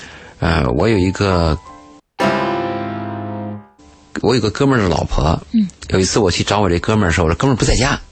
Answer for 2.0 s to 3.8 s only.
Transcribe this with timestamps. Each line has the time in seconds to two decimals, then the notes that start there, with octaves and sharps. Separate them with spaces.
2.20 C#2 G#2 G3 C4 E4 F4 G5